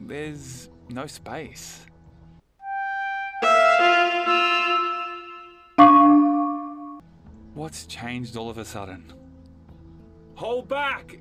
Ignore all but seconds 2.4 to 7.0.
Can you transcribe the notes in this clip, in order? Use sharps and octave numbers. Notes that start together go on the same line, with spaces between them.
G5
E5 F5
F4
F4 E6
D4 F5 C#6 D6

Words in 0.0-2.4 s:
There's no space.